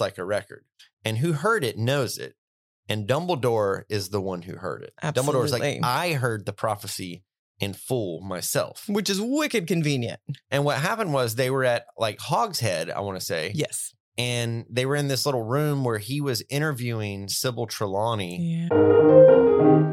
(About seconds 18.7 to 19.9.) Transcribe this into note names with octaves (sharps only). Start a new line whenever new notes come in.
G#2 A#4
G#4
A#4
D#3
C5
F2 A#4
G#4
C3 D#3
G4